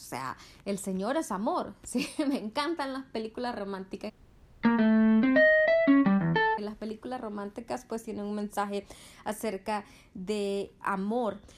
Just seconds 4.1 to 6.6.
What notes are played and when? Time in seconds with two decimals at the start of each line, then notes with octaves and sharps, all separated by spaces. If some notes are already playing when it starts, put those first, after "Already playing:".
4.65 A#3
4.79 A3
5.23 C4
5.36 D#5
5.68 E5
5.87 C#4
6.06 G3
6.21 E2
6.36 A4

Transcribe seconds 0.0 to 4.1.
O sea, el Señor es amor. Sí, me encantan las películas románticas.